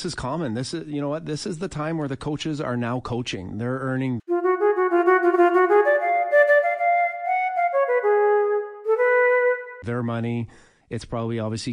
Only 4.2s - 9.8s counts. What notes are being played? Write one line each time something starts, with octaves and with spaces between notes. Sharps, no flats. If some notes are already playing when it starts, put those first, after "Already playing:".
F4
F#4
G#4
F#4
F4
F#4
F4
F#4
F4
F#4
G#4
D5
F5
D5
D5
F5
F5
F#5
F5
C#5
B4
G#4
A4
B4